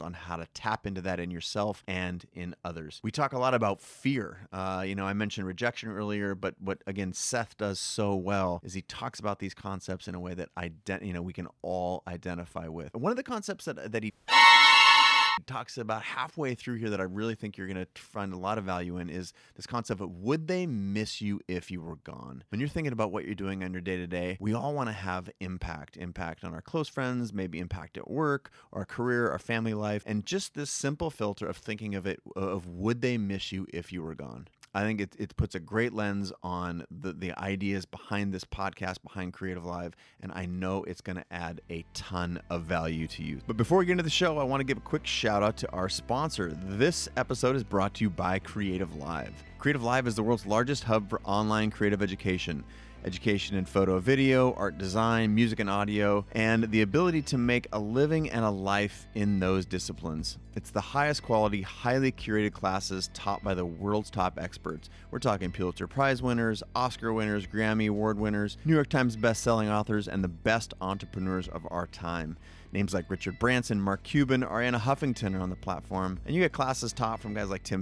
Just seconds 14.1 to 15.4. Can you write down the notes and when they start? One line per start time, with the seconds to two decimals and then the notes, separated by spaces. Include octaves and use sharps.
14.30 A5 A#5 C6 C#6 E6 F#6